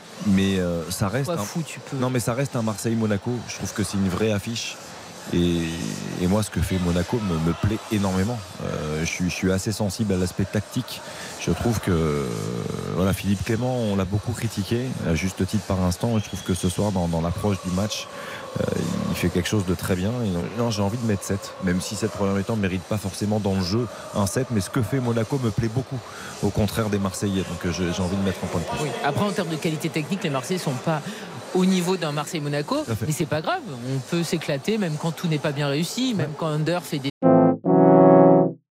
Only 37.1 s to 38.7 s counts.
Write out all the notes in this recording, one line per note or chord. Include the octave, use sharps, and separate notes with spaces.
A2 E3 F3 C4
C3 E3 F#3 C#4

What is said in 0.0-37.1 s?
Mais ça reste. Un... Fou, tu peux. Non, mais ça reste un Marseille-Monaco. Je trouve que c'est une vraie affiche. Et, moi, ce que fait Monaco me, plaît énormément. Euh, je, suis, assez sensible à l'aspect tactique. Je trouve que voilà, Philippe Clément, on l'a beaucoup critiqué, à juste titre par instant. Je trouve que ce soir, dans, l'approche du match, euh, il fait quelque chose de très bien. non, j'ai envie de mettre 7, même si cette première mi-temps ne mérite pas forcément dans le jeu un 7. Mais ce que fait Monaco me plaît beaucoup, au contraire des Marseillais. Donc euh, j'ai envie de mettre un point de plus. Après, en termes de qualité technique, les Marseillais sont pas au niveau d'un Marseille-Monaco. Mais c'est pas grave. On peut s'éclater même quand tout n'est pas bien réussi, même quand Under fait des